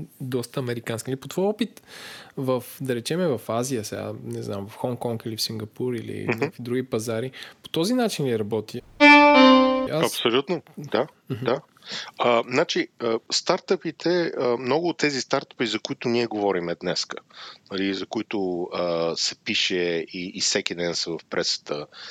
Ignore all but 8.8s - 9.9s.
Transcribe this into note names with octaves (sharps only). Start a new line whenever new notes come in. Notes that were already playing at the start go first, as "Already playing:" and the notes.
D4
C4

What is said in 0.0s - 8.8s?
доста американска. По твой опит в, да речеме в Азия сега, не знам, в Хонг-Конг или в Сингапур или mm-hmm. в други пазари, по този начин ли работи?